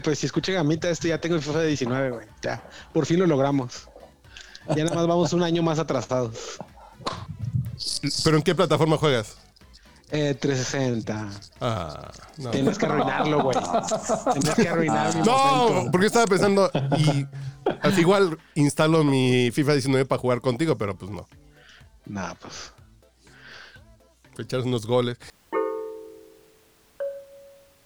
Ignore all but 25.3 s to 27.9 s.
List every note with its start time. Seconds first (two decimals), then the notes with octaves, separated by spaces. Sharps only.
25.53 E4 G4 A4 C5
27.00 C#5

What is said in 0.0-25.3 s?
Pues si escuché Gamita esto, ya tengo FIFA 19, güey. Ya, por fin lo logramos. Ya nada más vamos un año más atrasados. ¿Pero en qué plataforma juegas? Eh, 360. Ah, no. Tienes que arruinarlo, güey. Tienes que arruinar mi No, porque estaba pensando y así igual instalo mi FIFA 19 para jugar contigo, pero pues no. Nah, pues. Echar unos goles.